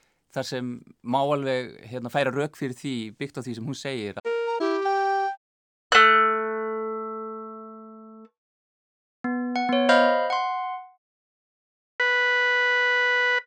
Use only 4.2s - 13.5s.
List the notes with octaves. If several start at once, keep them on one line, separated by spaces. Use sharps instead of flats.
A#4
A#5
E4 G4
G5
A3 F#6
B3
F#5
B3 C#5
C5 D#5 F5 B5 F6 G6
F#5 C6
B4